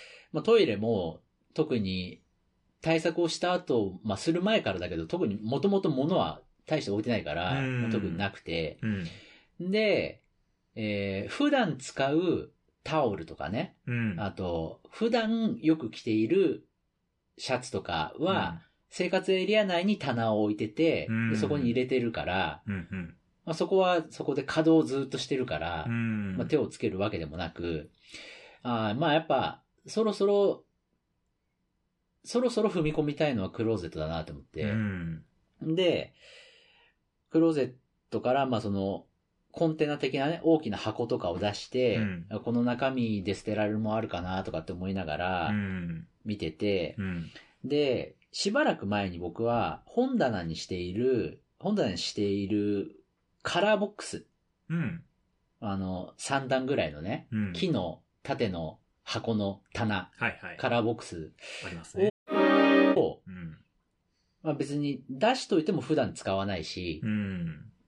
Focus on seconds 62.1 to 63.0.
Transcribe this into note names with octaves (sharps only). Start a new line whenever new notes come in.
G3 C#4 D#4 G4 A#4 D#5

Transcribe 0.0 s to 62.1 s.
まあ、トイレも特に対策をした後、まあ、する前からだけど、特にもともと物は大して置いてないから、特になくて。うん。で、えー普段使うタオルとかね、うん。あと、普段よく着ているシャツとかは、生活エリア内に棚を置いてて、うんでそこに入れてるから、うん、うん。まあ、そこはそこで稼働をずっとしてるから、うん。まあ、手をつけるわけでもなく、あーまあやっぱ、そろそろ、そろそろ踏み込みたいのはクローゼットだなと思って、うん。で、クローゼットから、まあその、コンテナ的なね、大きな箱とかを出して、うんこの中身で捨てられるもんあるかなとかって思いながうらん。見てて、うん。で、しばらく前に僕は本棚にしている、本棚にしているカラーボックス、うん。あの、3段ぐらいのね、うん。木の縦の箱の棚、はいはい。カラーボックス、ありますね。